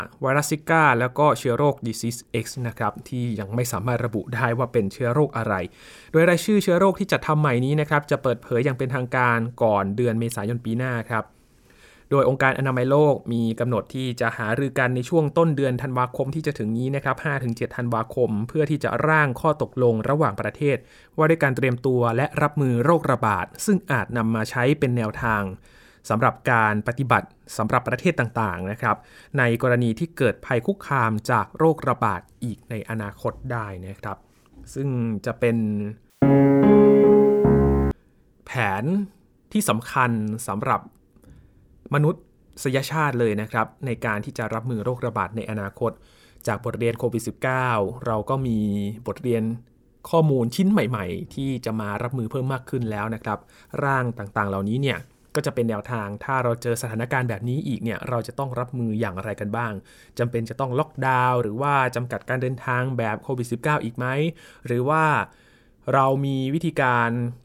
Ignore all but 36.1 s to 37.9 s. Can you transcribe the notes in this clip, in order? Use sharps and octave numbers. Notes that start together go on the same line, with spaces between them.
C#3
G#3
G#3
C#2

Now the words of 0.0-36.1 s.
ไวรัสซิก้า แล้วก็เชื้อโรค disease X นะครับที่ยังไม่สามารถระบุได้ว่าเป็นเชื้อโรคอะไร โดยรายชื่อเชื้อโรคที่จัดทำใหม่นี้นะครับจะเปิดเผยอย่างเป็นทางการก่อนเดือนเมษายนปีหน้าครับ โดยองค์การอนามัยโลกมีกำหนดที่จะหารือกันในช่วงต้นเดือนธันวาคมที่จะถึงนี้นะครับ 5-7 ธันวาคม เพื่อที่จะร่างข้อตกลงระหว่างประเทศ ว่าด้วยการเตรียมตัวและรับมือโรคระบาด ซึ่งอาจนำมาใช้เป็นแนวทางสำหรับการปฏิบัติสำหรับประเทศต่างๆนะครับในกรณีที่เกิดภัยคุกคามจากโรคระบาดอีกในอนาคตได้นะครับซึ่งจะเป็น